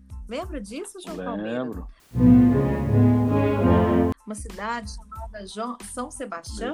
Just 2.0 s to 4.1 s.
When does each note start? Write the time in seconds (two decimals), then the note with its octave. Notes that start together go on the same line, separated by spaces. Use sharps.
2.15 B1 A2 F3 B3
2.52 D2 C#3 G#3
2.89 A2 G#3 B3
3.25 G#1 G#2 G#3 C#4
3.62 F2 F3 A3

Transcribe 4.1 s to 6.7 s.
Uma cidade chamada João, São Sebastião?